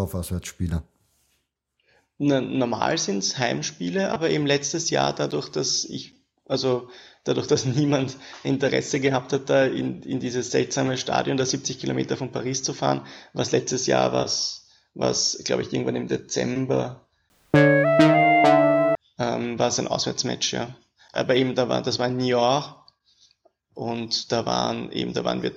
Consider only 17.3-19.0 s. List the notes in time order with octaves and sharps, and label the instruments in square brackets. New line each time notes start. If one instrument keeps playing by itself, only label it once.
[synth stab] D3 [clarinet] C#5
[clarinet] E5
[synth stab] D#3
[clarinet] E5
F5
[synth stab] D3 [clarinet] E5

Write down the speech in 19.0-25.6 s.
ähm, war es ein Auswärtsmatch, ja. Aber eben, da war, das war in Niort und da waren eben, da waren wir